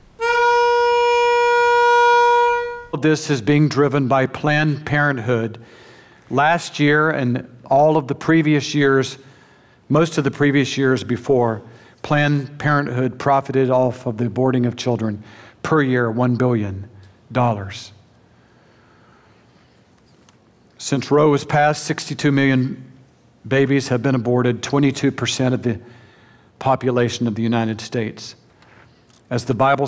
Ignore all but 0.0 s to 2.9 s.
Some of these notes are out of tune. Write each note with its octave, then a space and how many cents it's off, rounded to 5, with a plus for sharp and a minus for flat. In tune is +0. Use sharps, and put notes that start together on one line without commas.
A#4 +45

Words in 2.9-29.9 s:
of this is being driven by Planned Parenthood. Last year and all of the previous years, most of the previous years before, Planned Parenthood profited off of the aborting of children per year, $1 billion. Since Roe was passed, 62 million babies have been aborted, 22% of the population of the United States. As the Bible